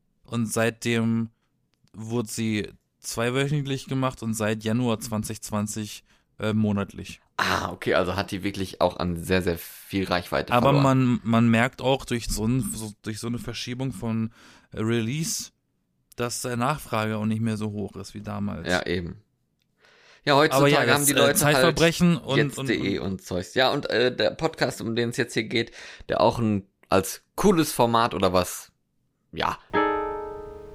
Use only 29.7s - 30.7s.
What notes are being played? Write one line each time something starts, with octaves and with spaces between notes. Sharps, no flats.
D#4 G#4 A4 D5